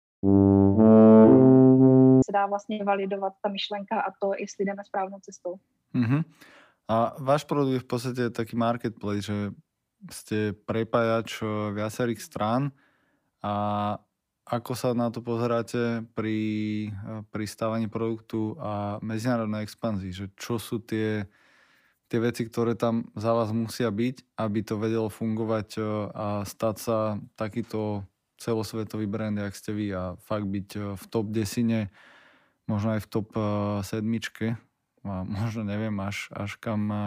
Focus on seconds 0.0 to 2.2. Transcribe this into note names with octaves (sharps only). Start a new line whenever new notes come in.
G2
A2
C3
C3